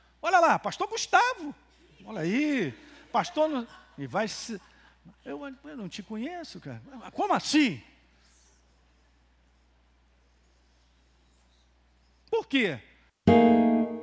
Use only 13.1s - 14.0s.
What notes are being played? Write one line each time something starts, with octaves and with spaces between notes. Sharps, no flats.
A3 A#3 D#4 G#4 F5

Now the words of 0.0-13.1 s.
olha lá, pastor Gustavo. Olha aí, pastor. E vai se. Eu, eu não te conheço, cara. Como assim? Por quê?